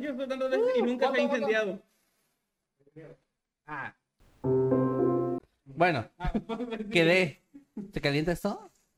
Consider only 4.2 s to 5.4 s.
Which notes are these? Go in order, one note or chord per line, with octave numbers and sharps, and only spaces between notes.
C3
C4
F4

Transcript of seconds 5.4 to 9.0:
Bueno, quedé. ¿Se calienta esto?